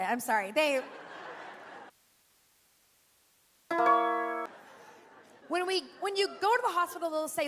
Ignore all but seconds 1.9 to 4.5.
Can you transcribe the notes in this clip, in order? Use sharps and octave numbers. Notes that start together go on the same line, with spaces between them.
E4
A#3
C#5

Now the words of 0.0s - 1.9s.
it. I'm sorry. They